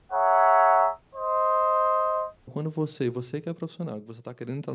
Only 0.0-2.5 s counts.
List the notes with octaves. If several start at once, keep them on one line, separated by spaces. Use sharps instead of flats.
G#4 C#5 E5 F#5 A#5
C5 D#5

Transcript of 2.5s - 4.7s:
quando você, você que é profissional, que você está querendo entrar